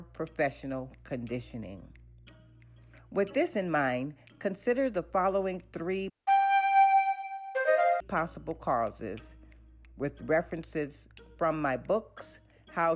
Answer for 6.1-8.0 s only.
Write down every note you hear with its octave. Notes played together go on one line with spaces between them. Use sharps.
G5
C5
D#5
F5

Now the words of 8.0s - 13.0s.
possible causes with references from my books, How